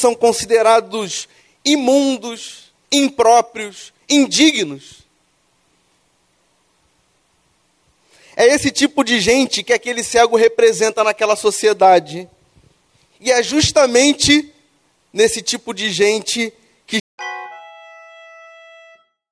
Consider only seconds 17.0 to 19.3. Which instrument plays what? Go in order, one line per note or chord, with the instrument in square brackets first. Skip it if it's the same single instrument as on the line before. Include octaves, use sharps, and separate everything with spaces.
[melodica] F#4 B4 C5 [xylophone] G#5 B6 G7
[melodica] E5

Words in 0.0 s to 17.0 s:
são considerados imundos, impróprios, indignos. É esse tipo de gente que aquele cego representa naquela sociedade. E é justamente nesse tipo de gente que